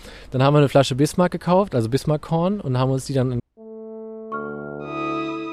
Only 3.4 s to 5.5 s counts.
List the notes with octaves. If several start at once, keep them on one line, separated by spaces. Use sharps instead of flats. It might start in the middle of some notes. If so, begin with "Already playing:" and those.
A3
D2 C#6 F6
A3 E4 A4 D#6